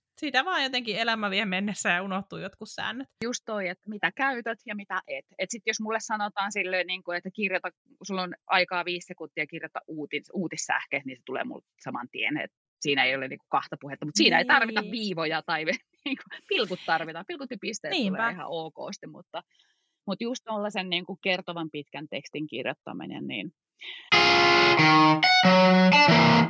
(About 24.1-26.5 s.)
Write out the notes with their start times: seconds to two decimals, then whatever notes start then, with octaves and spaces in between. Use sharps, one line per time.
24.13 F4 G#4
24.79 D#3
25.24 F#5
25.45 F#3
25.93 D5 A5
26.08 E3 A#3